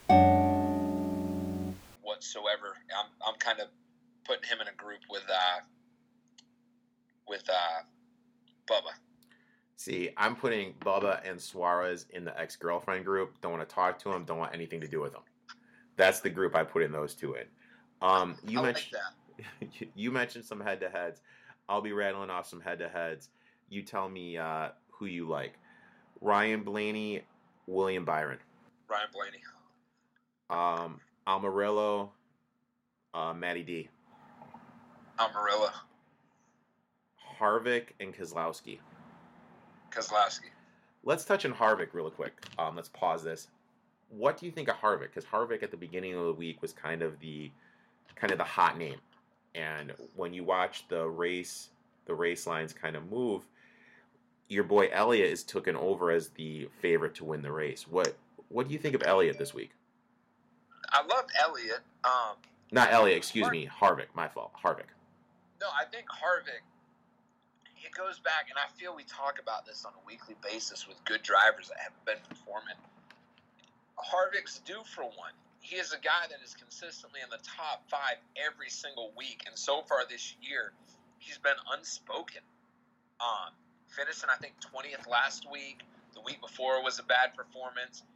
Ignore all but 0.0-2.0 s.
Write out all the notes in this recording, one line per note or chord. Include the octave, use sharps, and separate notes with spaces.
F#2 G#3 D4 F#5